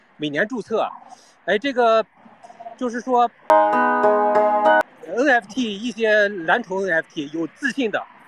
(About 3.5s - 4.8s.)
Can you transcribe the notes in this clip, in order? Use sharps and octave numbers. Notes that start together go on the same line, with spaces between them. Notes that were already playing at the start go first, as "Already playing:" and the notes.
Already playing: G#3 D#4 F#5
B3
G#3
G#3
D#4 F#5